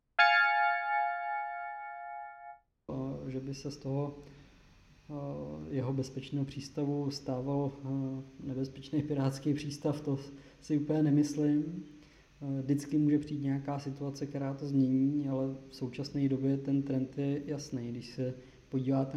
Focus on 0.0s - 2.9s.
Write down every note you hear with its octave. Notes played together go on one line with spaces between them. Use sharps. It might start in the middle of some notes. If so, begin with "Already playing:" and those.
F5 G#5 F6 A6 C#7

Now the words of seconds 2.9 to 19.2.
a že by se z toho jeho bezpečného přístavu stával nebezpečný pirátský přístav, to si úplně nemyslím. Vždycky může přijít nějaká situace, která to změní, ale v současné době ten trend je jasný. Když se podíváte